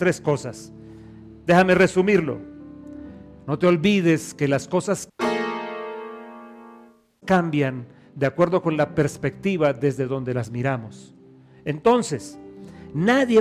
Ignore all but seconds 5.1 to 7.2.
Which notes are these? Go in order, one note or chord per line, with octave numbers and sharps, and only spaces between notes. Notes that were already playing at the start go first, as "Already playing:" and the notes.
F3 A3 A#3 G#4 A4 D#5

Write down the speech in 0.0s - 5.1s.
tres cosas. Déjame resumirlo. No te olvides que las cosas